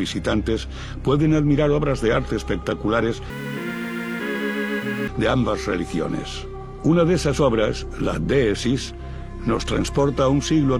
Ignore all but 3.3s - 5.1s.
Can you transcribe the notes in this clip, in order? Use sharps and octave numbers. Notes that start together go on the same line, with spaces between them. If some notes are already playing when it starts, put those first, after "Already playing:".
Already playing: C#3 G#3 B3 B4
F3 A#3 F4
G#3 C#4 G#4 B4
B2 G#3 C#4 G#4